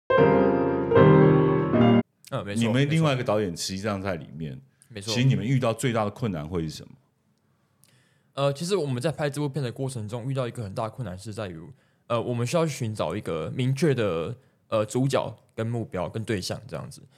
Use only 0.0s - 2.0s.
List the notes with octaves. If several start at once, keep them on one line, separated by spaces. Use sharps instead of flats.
C5
F2 C#3 G3 A#4
A#4
F2 C3 D#3 G3 C5
C#5
C#5
A#2 G3 D#5
F5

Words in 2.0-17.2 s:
呃，没错，你们另外一个导演实际上在里面，没错，其实你们遇到最大的困难会是什么？呃，其实我们在拍这部片的过程中，遇到一个很大的困难是在于，呃，我们需要去寻找一个明确的呃主角跟目标跟对象这样子。